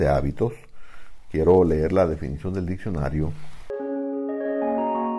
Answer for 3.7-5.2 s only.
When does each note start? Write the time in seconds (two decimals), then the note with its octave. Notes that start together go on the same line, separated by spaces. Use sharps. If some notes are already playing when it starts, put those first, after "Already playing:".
Already playing: G#4 C#5
3.80 C#4
3.96 C#4
4.13 G#4
4.29 G#4 D#5
4.41 C#5
4.45 C#4 D#5
4.62 A#3 G#5
4.77 F#4 A#5
4.94 A#3 C#6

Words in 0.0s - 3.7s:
de hábitos, quiero leer la definición del diccionario,